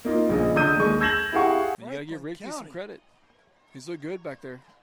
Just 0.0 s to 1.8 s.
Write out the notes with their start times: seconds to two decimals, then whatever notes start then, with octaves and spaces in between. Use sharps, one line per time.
0.05 A#3 D#4 F4
0.30 A#1 C#3 D#5
0.56 D3 D5 D#6 E6 G6 D#7
0.76 D#2 G#3 C#6
1.00 E6 G6 G#6 A#6 E7 F#7
1.32 E4 G4 G#4 F5 F#5 C#6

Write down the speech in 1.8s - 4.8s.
And you got to give Franklin Ricky some credit. He's looked good back there.